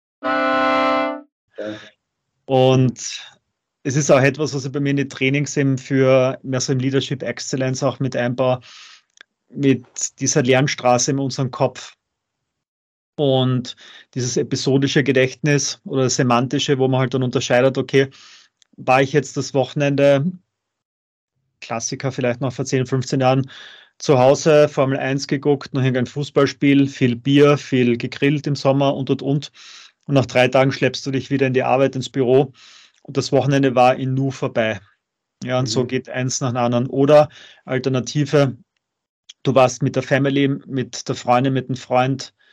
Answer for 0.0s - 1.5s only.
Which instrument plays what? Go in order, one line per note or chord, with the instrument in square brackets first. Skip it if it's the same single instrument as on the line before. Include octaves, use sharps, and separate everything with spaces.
[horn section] C4 D4 E5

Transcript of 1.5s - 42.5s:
Ja. Und es ist auch etwas, was ich bei mir in die Trainings eben für mehr so im Leadership Excellence auch mit einbaue, mit dieser Lernstraße in unserem Kopf. Und dieses episodische Gedächtnis oder semantische, wo man halt dann unterscheidet, okay, war ich jetzt das Wochenende, Klassiker vielleicht noch vor 10, 15 Jahren, zu Hause Formel 1 geguckt, noch irgendein Fußballspiel, viel Bier, viel gegrillt im Sommer und und und. Und nach drei Tagen schleppst du dich wieder in die Arbeit, ins Büro und das Wochenende war in Nu vorbei. Ja, und mhm. so geht eins nach dem anderen. Oder Alternative, du warst mit der Family, mit der Freundin, mit dem Freund